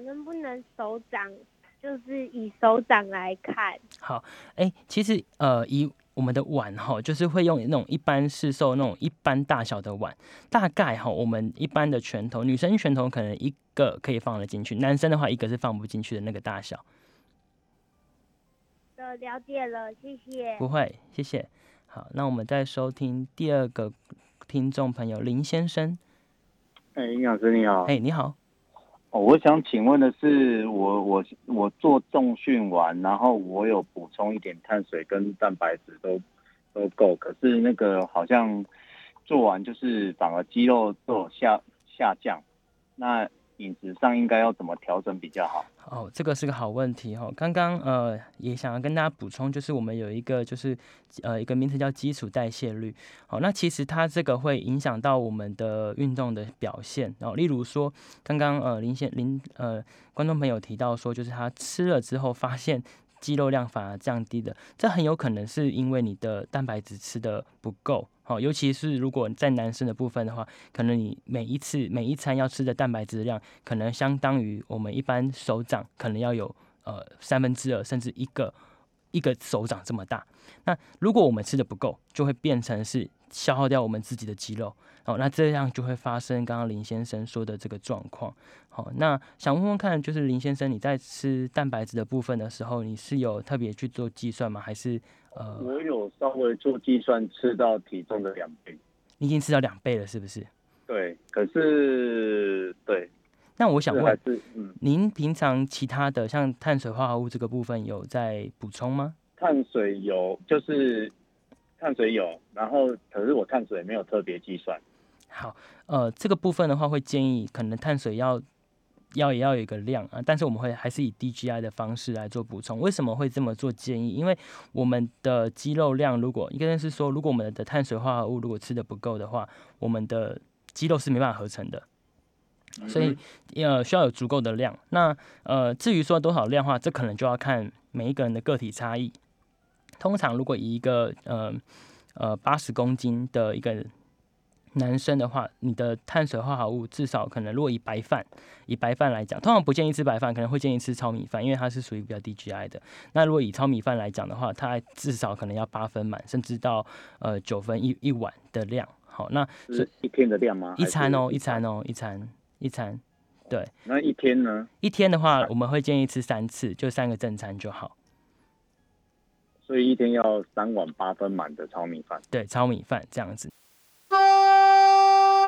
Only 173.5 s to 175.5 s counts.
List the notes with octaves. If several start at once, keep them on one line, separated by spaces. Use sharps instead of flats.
G4